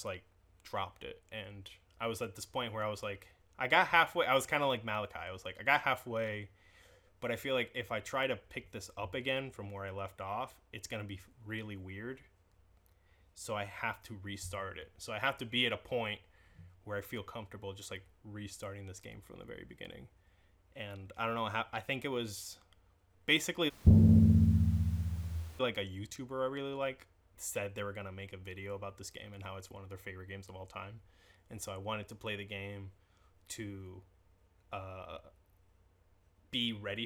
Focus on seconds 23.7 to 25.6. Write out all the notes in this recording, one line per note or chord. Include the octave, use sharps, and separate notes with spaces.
E2 G2 A3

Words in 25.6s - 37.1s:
like a YouTuber I really like said they were gonna make a video about this game and how it's one of their favorite games of all time. And so I wanted to play the game to uh, be ready